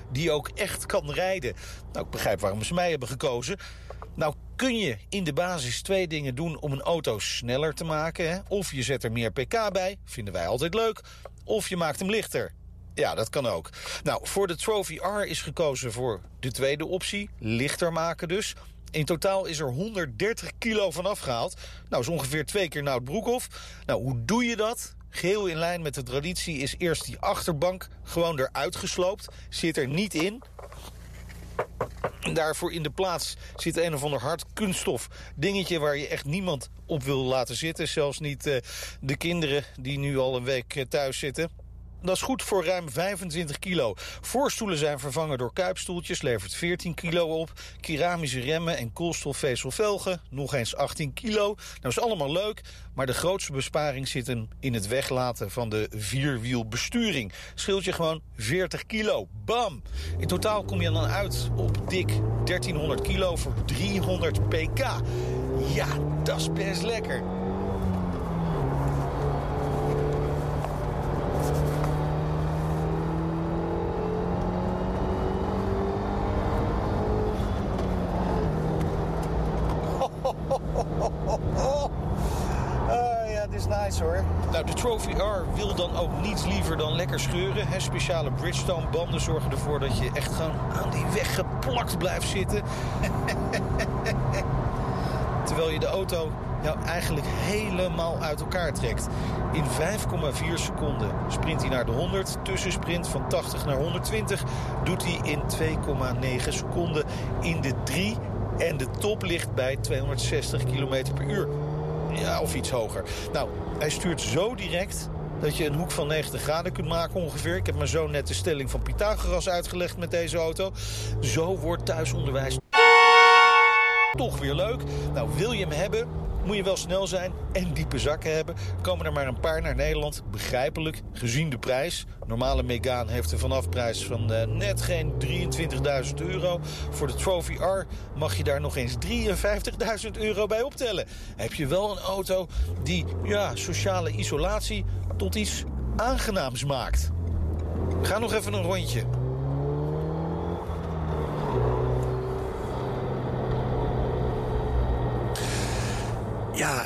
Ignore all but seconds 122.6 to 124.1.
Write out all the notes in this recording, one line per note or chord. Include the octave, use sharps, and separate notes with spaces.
A#4 F#5 A5 C#6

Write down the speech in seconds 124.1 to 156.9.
toch weer leuk. Nou, wil je hem hebben, moet je wel snel zijn en diepe zakken hebben. Komen er maar een paar naar Nederland. Begrijpelijk, gezien de prijs. Normale Megane heeft een vanafprijs van uh, net geen 23.000 euro. Voor de Trophy R mag je daar nog eens 53.000 euro bij optellen. Heb je wel een auto die ja, sociale isolatie tot iets aangenaams maakt. Ga nog even een rondje. Ja,